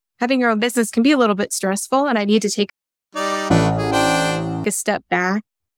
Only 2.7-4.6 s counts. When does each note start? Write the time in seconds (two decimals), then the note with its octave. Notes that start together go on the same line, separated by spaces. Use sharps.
3.15 G3 D#4 D5
3.50 A1 A3 D4 B4
3.77 G#4
3.92 D4 C5 G5